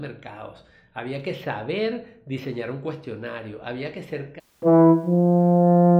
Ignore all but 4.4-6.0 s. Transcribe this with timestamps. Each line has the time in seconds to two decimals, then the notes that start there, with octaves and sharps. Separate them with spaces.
4.62 E3
5.05 F3